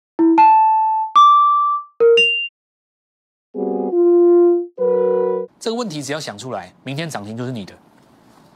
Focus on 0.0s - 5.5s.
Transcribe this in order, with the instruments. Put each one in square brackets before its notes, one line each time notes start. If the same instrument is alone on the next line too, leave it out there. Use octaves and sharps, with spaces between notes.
[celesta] E4
A5
D6
A#4
F7
[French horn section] G3 B3 C4 F#4 G#4
F4
F#3 F#4 A#4 B4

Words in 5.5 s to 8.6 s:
这个问题只要想出来，明天涨停就是你的。